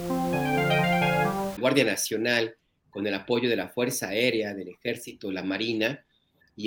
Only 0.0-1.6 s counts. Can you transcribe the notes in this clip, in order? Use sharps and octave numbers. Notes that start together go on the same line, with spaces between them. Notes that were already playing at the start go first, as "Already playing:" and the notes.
Already playing: F3
C4
D3 G#5
G5
F3 F5
D#5 G5
F3
F5
G5
D3 F5 G#5
G3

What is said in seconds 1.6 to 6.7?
Guardia Nacional con el apoyo de la Fuerza Aérea, del Ejército, la Marina y